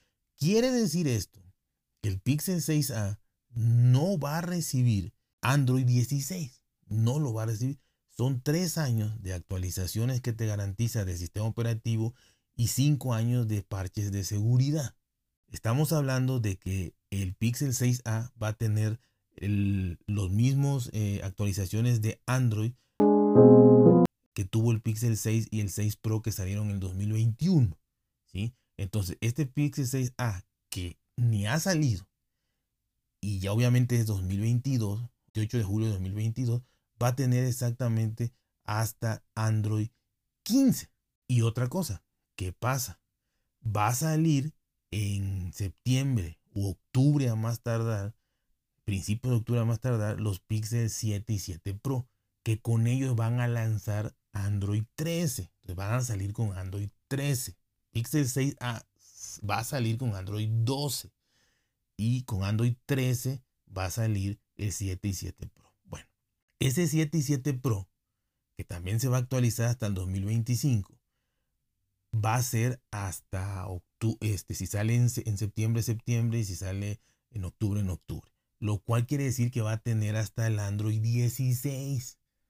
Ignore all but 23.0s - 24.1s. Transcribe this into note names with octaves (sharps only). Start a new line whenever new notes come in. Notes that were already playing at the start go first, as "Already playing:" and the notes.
Already playing: G#3 D4 G#4
B2 G#3 C4 G#4
F3 B3 F4